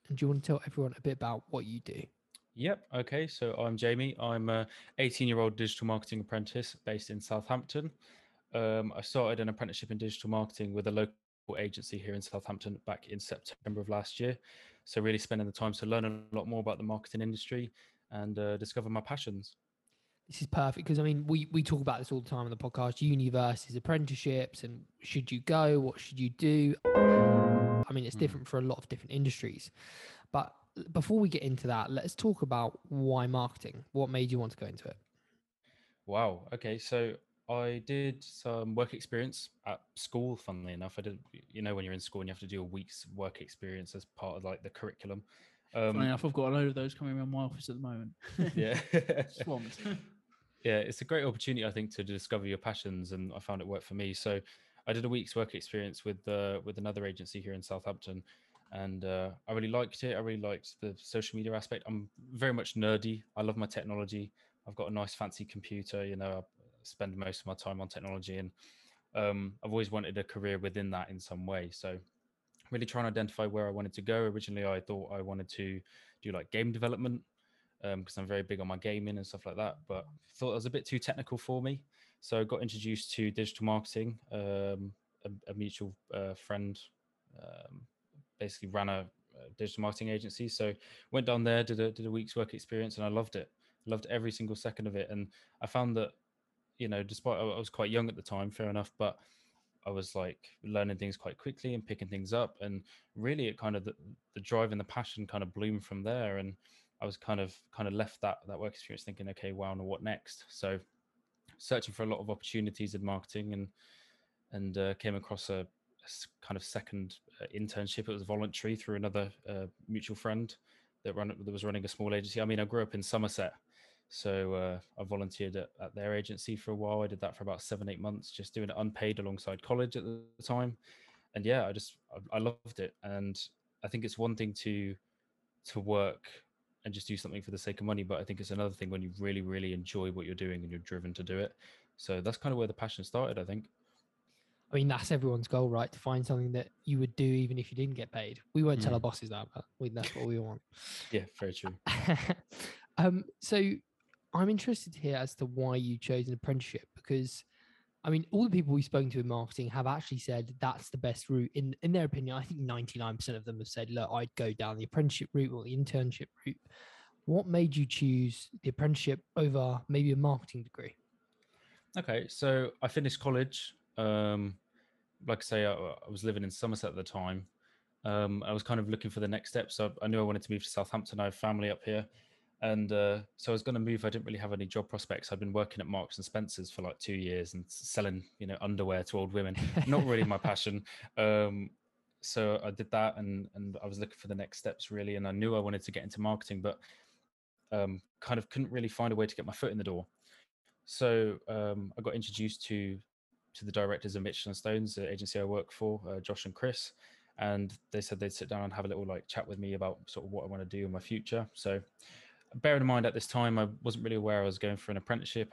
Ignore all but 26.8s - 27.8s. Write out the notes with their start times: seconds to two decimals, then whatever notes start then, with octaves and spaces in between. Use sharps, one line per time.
26.85 B4
26.95 G#3 C5
27.16 A#2
27.35 A#2
27.56 A#2